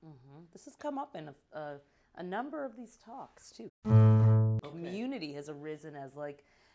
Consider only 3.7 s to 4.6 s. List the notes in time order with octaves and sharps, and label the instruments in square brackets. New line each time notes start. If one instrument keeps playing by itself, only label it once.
[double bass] A2